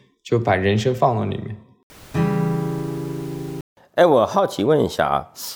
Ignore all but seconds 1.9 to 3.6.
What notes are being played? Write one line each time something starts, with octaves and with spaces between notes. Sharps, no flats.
C#3 E3 G3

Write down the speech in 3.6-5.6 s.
哎，我好奇问一下啊，